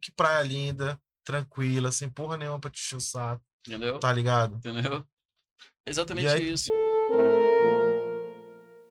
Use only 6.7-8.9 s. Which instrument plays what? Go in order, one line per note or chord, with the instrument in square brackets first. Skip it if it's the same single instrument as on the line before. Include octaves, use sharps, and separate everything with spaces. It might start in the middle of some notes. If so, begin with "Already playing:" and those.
Already playing: [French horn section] A4
A2 A3 C4 A#4
A#2 F3 A3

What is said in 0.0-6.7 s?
que praia linda, tranquila, sem porra nenhuma pra te encher o saco, Entendeu? tá ligado? Entendeu? Exatamente E aí, isso.